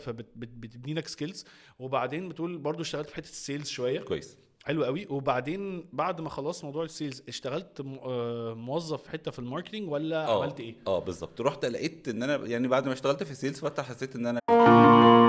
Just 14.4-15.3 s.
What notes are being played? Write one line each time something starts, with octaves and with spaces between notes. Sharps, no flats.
A#3 A#5
B5
A#2
C#6
A#2 C6
B5
A#3 C6
B5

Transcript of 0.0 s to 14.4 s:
فبتبني لك skills وبعدين بتقول برضو اشتغلت في حتة ال sales شوية. كويس. حلو قوي. وبعدين بعد ما خلصت موضوع ال sales اشتغلت آه، موظف حتة في ال marketing ولا آه عملت إيه؟ آه بالظبط. رحت لقيت إن أنا يعني بعد ما اشتغلت في ال sales فتره حسيت إن أنا